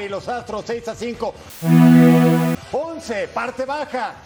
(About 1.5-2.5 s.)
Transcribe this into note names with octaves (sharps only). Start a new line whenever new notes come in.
E3 B3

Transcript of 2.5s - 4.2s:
11, parte baja.